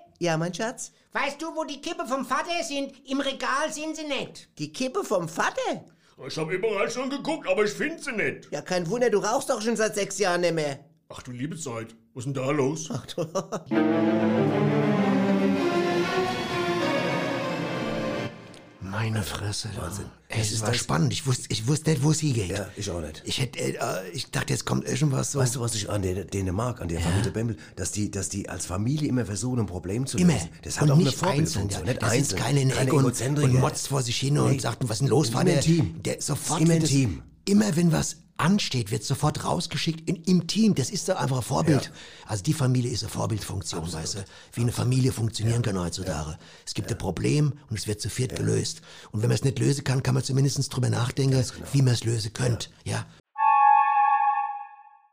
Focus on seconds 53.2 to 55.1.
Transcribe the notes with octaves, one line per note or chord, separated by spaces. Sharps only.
G#5 A5 C#6